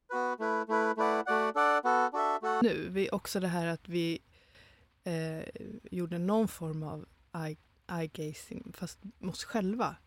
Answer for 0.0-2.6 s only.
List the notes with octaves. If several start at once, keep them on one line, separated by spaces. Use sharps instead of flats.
B3 F#4 B4
A3 E4 B4
A3 E4 B4
A3 E4 B4 D5 F#5
A3 F#4 D5 F#5
D4 A4 D5 F#5
B3 F#4 A4
D4 F#4 A4 E5
A3 F#4 A4 F#5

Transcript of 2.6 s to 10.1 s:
nu, vi, också det här att vi eh, gjorde någon form av eye, eye gazing, fast oss själva.